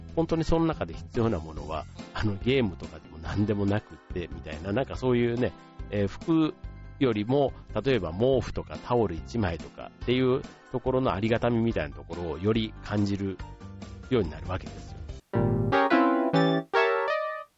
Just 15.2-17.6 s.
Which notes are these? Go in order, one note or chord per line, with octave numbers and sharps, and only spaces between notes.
G#1 A#2 G3
C#4 G4 G#4 A#4 C#5
C4 C#4 E4 F4 B4
E3 C#4 G4 A6
G4 A#4 C#5 E5 A5
D5 D#5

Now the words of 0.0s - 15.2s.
本当にその中で必要なものは、あの、ゲームとかでも何でもなくって、みたいな、なんかそういうね、えー、服よりも、例えば毛布とかタオル1枚とかっていうところのありがたみみたいなところをより感じる ようになるわけですよ。